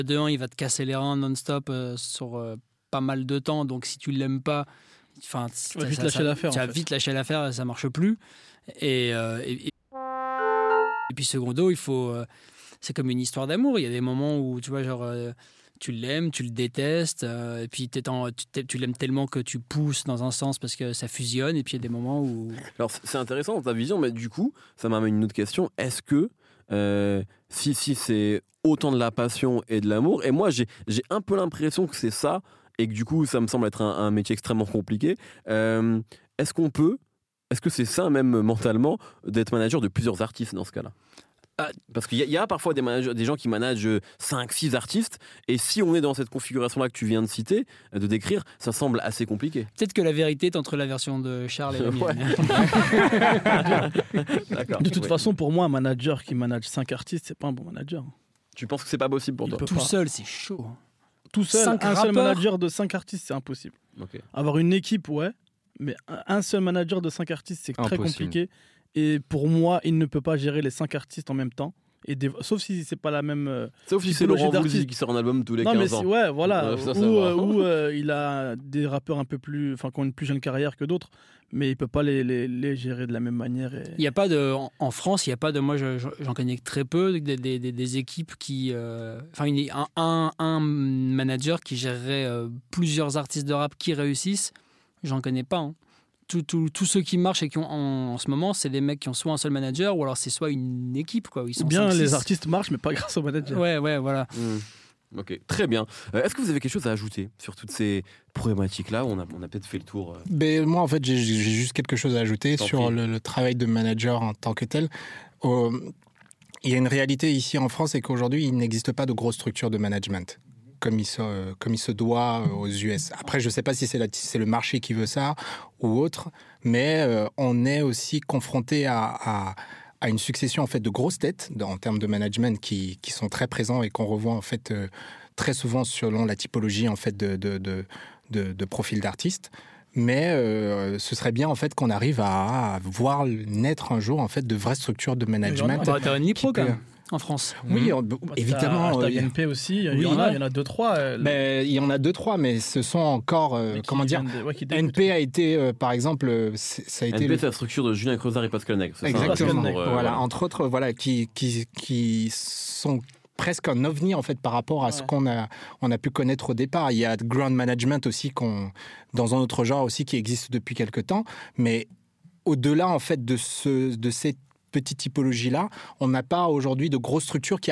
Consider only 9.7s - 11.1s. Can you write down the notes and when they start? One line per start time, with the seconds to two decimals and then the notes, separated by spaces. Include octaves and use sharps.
9.95 C4
10.38 A4 F#6
10.70 A5 A#5 F6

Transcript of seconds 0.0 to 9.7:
de un, il va te casser les reins non-stop euh, sur euh, pas mal de temps. Donc, si tu l'aimes pas, enfin, vas vite lâcher l'affaire, Tu vas fait. vite lâcher l'affaire, et ça marche plus. Et, euh, et,